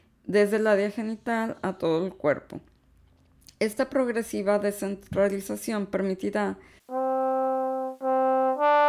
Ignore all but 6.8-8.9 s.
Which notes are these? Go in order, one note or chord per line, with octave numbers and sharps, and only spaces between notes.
C4
C4
D4